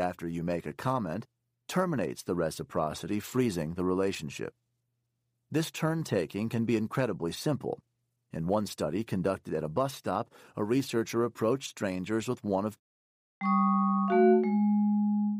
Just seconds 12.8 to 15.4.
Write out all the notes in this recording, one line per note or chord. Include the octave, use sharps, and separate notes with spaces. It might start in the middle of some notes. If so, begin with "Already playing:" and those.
G3 C#6 D#6
A3 F#4 F5
G#3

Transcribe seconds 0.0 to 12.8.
after you make a comment, terminates the reciprocity, freezing the relationship. This turn taking can be incredibly simple. In one study conducted at a bus stop, a researcher approached strangers with one of